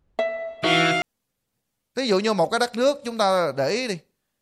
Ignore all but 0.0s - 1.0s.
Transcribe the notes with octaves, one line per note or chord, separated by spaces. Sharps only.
E5
E3 D#4 F#4 E5 F5